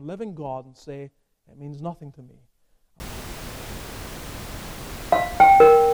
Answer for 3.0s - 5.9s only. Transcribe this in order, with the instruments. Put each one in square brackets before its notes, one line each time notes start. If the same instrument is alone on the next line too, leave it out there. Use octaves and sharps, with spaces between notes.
[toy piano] F5
G5
A#4